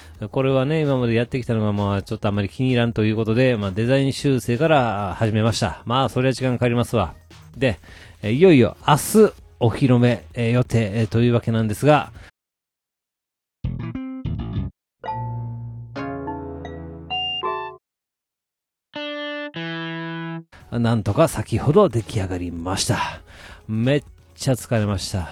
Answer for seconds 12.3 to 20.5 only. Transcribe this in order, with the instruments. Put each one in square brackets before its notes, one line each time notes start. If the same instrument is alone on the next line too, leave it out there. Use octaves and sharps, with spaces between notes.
[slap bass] E1
A#2 E3
C4
D1 E2
A1
C2 F#2
[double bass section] B1 A#2 [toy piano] C5 F5 A5
[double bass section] E2 E3 [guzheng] C#3 F4 C#5
[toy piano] D#4
F5
[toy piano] F#5 [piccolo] F7
[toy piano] F#4 G#4 E5 [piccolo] A5
[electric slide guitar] D4
E3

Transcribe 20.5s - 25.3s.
なんとか先ほど出来上がりました。めっちゃ疲れました。